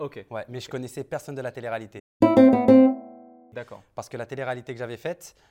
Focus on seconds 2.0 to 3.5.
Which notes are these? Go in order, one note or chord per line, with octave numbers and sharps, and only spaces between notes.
E4
C4
B3
C4